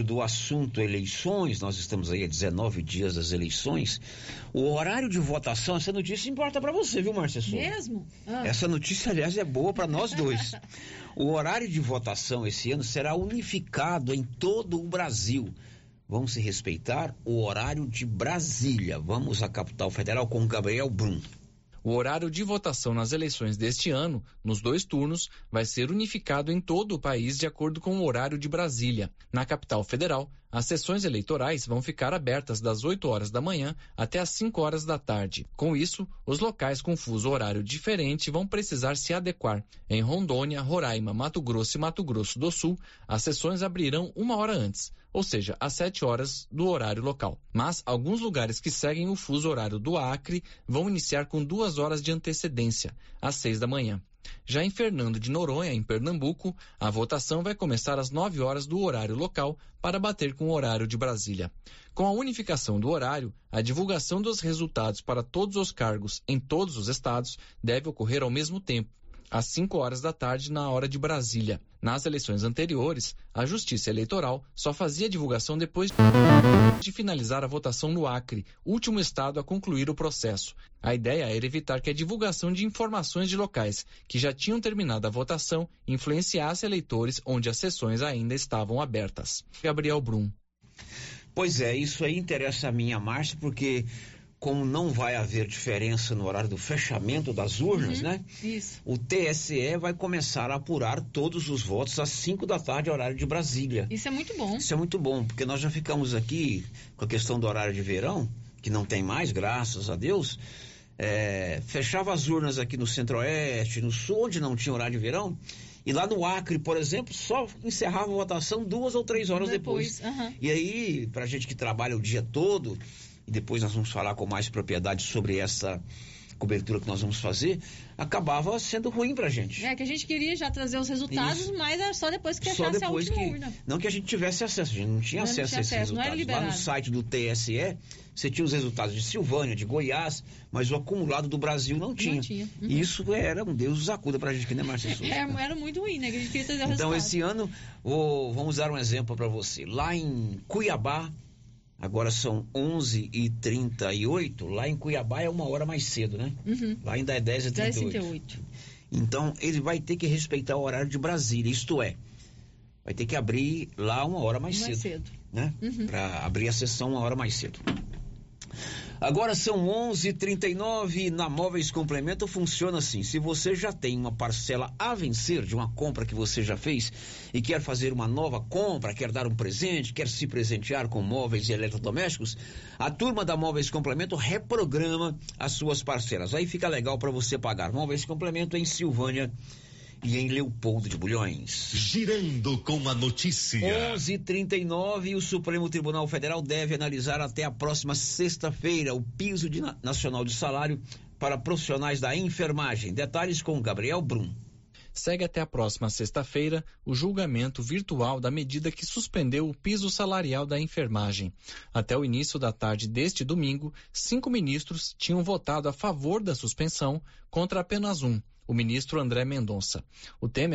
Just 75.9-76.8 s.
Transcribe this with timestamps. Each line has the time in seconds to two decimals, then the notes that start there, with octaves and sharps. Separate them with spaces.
75.99 A2
76.14 B2
76.24 E3
76.29 A2 D3
76.44 B2
76.53 G2
76.59 A2